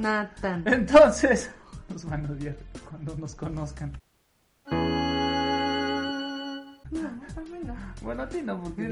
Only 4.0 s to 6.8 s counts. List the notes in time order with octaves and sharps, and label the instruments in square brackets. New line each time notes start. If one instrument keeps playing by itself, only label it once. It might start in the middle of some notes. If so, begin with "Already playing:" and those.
[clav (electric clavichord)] E2 E3 [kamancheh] C#4 F#6 [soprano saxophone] G#4